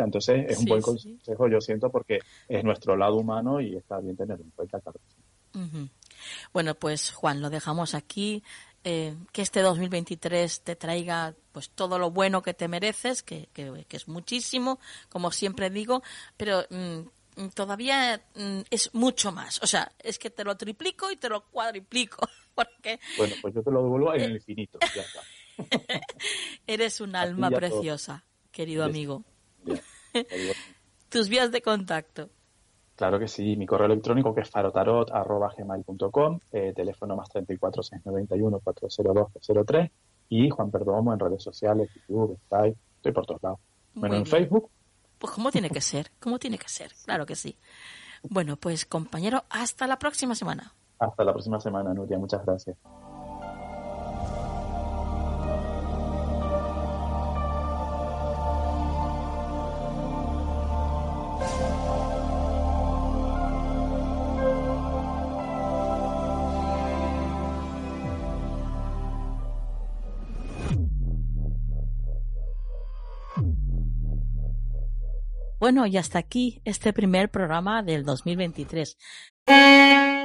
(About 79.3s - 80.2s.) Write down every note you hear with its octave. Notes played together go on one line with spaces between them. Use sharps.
C#4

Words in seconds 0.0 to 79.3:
Entonces es un buen consejo, yo siento, porque es nuestro lado humano y está bien tenerlo en cuenta. Claro. Bueno, pues Juan, lo dejamos aquí. Eh, que este 2023 te traiga pues todo lo bueno que te mereces, que, que, es muchísimo, como siempre digo, pero mm, todavía mm, es mucho más. O sea, es que te lo triplico y te lo cuadriplico. Porque, bueno, pues yo te lo devuelvo en el infinito. Ya está. Eres un alma preciosa, querido amigo. Tus vías de contacto. Claro que sí, mi correo electrónico que es farotarot.gmail.com, eh, teléfono más 34 691 402 03 y Juan Perdomo en redes sociales, YouTube, Skype, estoy por todos lados. Bueno, en Facebook. Pues como tiene que ser, como tiene que ser, claro que sí. Bueno, pues compañero, hasta la próxima semana. Hasta la próxima semana, Nuria, muchas gracias. Bueno, y hasta aquí este primer programa del 2023.